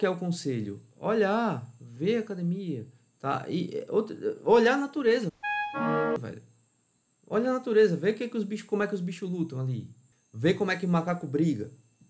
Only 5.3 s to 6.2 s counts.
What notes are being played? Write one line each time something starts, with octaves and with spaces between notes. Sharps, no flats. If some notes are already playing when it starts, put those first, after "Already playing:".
G#5
D#3 A#3 C#4